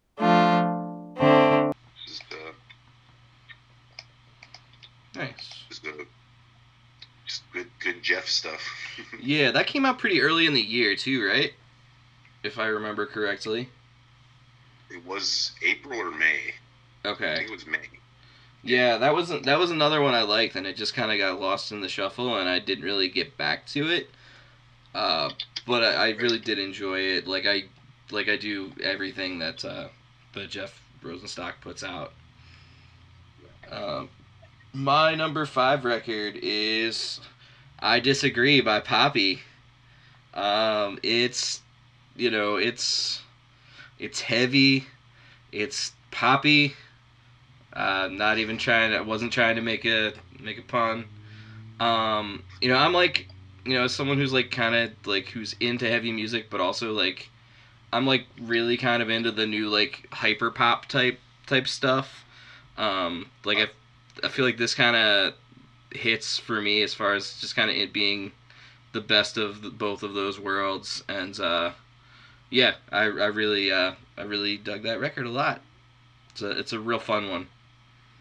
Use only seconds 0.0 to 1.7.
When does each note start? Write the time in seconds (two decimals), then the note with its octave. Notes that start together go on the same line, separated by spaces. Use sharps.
0.19 F3 A3 D4 F4
1.18 D3 A3 C4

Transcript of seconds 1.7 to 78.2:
just uh, Nice. just, uh, just good good Jeff stuff. Yeah, that came out pretty early in the year too, right? If I remember correctly. It was April or May. I Okay. think it was May. Yeah, that wasn't that was another one I liked, and it just kind of got lost in the shuffle, and I didn't really get back to it. Uh, but I, I really did enjoy it. Like I like I do everything that uh, that Jeff Rosenstock puts out. Um, my number five record is "I Disagree" by Poppy. Um, it's you know it's it's heavy, it's poppy. Uh, not even trying. I wasn't trying to make a make a pun. Um, you know, I'm like, you know, someone who's like kind of like who's into heavy music, but also like, I'm like really kind of into the new like hyper pop type type stuff. Um, like I, I feel like this kind of hits for me as far as just kind of it being the best of the, both of those worlds, and uh, yeah, I, I really uh, I really dug that record a lot. It's a it's a real fun one.